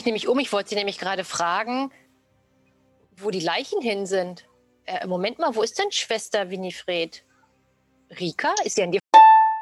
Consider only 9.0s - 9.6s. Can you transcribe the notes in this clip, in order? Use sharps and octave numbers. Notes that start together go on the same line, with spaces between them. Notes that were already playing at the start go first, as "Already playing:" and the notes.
A5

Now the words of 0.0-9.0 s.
nämlich um. Ich wollte sie nämlich gerade fragen, wo die Leichen hin sind. Äh, Moment mal, wo ist denn Schwester Winifred? Rika? Ist sie an dir